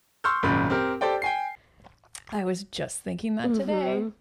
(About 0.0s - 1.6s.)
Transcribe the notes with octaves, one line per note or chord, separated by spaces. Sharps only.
C6 C#6 E6 F6 G6
G#1 F#2 A#2 C#3 B5
C4 G4 A#4
G4 A4 C5 D5 G5
G5 G#5 C7